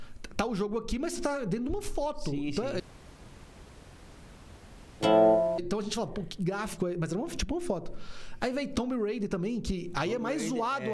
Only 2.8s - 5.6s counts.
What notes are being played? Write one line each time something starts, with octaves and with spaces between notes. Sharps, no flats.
A2 F3 E4